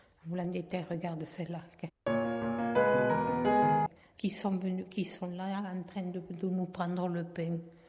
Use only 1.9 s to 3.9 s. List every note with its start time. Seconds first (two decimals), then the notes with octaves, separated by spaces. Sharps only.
2.06 A#2 C#5
2.24 A#3
2.42 A#2
2.58 A#3
2.75 G#3 B4
2.93 B2
3.10 E2 A#4
3.27 B3
3.45 G#3 G#4
3.62 D#3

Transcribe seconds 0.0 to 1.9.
Voulant terres, regarde celle-là,